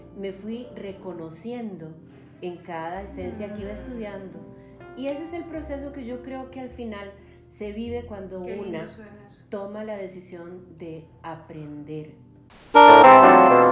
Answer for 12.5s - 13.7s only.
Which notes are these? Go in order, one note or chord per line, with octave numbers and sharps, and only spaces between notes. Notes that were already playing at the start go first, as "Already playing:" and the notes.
D4 A#4
A2 A5 A#5
G#2 C3 E3 C4 E6
F#3 A3 D4 F4
B2